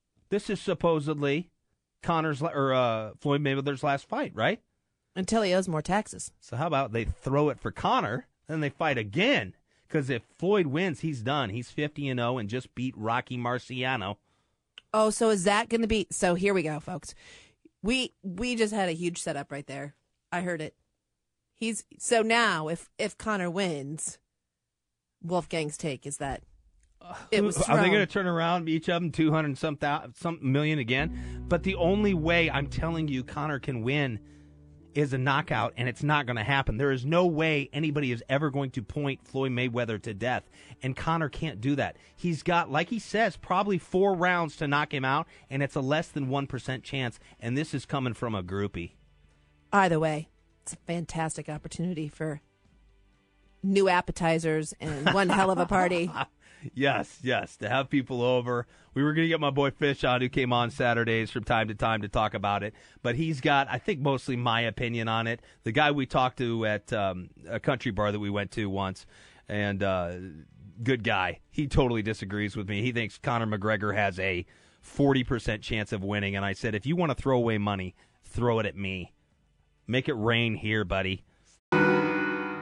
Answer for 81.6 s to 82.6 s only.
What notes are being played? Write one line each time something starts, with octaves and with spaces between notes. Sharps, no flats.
G2 D#3 F#4 B4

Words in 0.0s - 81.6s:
this is supposedly Conor's or uh, Floyd Mayweather's last fight, right? Until he owes more taxes. So how about they throw it for Conor, then they fight again? Because if Floyd wins, he's done. He's 50 and 0 and just beat Rocky Marciano. Oh, so is that going to be? So here we go, folks. We we just had a huge setup right there. I heard it. He's so now if if Conor wins, Wolfgang's take is that it was Are they going to turn around each of them 200 some thou- some million again? But the only way I'm telling you Conor can win is a knockout, and it's not going to happen. There is no way anybody is ever going to point Floyd Mayweather to death, and Conor can't do that. He's got, like he says, probably four rounds to knock him out, and it's a less than 1% chance, and this is coming from a groupie. Either way, it's a fantastic opportunity for new appetizers and one hell of a party. Yes, yes, to have people over. We were going to get my boy Fish on, who came on Saturdays from time to time to talk about it, but he's got, I think, mostly my opinion on it. The guy we talked to at um, a country bar that we went to once, and uh, good guy, he totally disagrees with me. He thinks Conor McGregor has a 40% chance of winning, and I said, if you want to throw away money, throw it at me. Make it rain here, buddy.